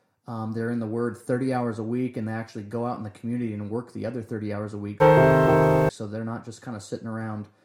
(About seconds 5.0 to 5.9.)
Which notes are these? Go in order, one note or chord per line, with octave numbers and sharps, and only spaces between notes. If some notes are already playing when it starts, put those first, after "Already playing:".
Already playing: D#3 A4 C5
C3
D#3